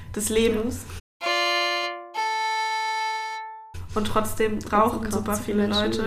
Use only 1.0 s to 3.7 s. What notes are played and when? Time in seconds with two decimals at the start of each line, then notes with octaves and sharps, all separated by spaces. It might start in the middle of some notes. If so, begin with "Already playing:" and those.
1.22 F4 D5
2.16 A4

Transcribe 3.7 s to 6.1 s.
und trotzdem Trotzdem super viele Leute.